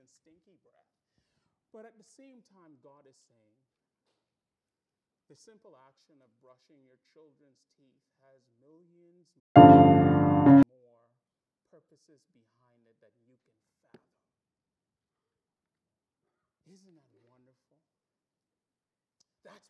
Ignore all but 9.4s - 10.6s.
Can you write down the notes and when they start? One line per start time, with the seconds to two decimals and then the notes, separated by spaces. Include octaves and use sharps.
9.56 A1 G2 D3 F3 F5
10.46 C#3